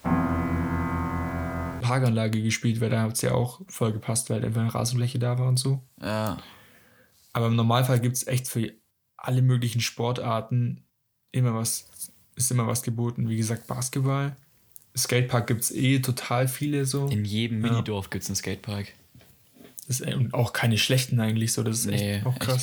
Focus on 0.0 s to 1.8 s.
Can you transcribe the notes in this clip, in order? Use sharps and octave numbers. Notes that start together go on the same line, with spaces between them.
F1 E2